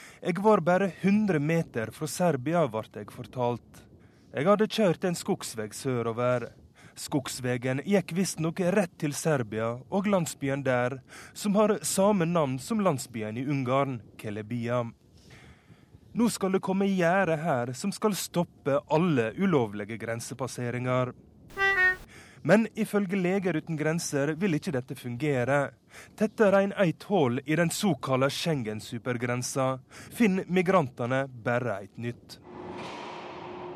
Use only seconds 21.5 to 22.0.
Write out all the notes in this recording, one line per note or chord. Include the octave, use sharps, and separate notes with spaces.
G4
F#4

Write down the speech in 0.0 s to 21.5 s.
Jeg var bare 100 meter fra Serbia, ble jeg fortalt. Jeg hadde kjørt en skogsvei sørover. Skogsvegen gikk visstnok rett til Serbia og landsbyen der, som har samme navn som landsbyen i Ungarn, Kelebia. Nå skal det komme gjerde her som skal stoppe alle ulovlige grensepasseringer.